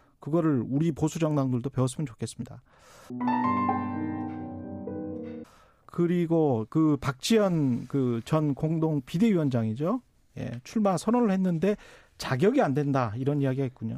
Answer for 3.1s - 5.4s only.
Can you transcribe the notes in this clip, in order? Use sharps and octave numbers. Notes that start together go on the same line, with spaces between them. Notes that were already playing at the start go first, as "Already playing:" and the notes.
Already playing: B2
B3 B5
A5
A#5
G2 C6
C6
G#3 G5
D#3
B3
F#2
G3
D#3 B4
A#3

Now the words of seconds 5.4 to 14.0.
그리고 그 박지원 그전 공동 비대위원장이죠. 예, 출마 선언을 했는데 자격이 안 된다 이런 이야기가 있군요.